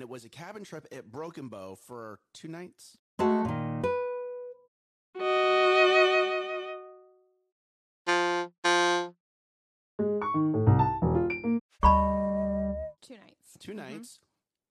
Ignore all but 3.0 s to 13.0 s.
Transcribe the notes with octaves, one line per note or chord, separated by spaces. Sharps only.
G#3 A3 F#4 A5
A#2 D#3
B4
F#4 D#5
F3
F3
G#3
C#6
D#3
A2
C2
A5
E1
F4
D7
A#3
D2 G3 D#5 A5 B5 C#6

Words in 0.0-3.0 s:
it was a cabin trip at Broken Bow for two nights.